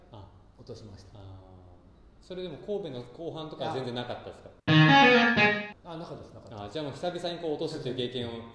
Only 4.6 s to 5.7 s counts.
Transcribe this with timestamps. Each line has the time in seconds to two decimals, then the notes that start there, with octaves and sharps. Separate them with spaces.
4.69 D#3
4.89 C#4
5.02 B3
5.14 A#3
5.37 G#3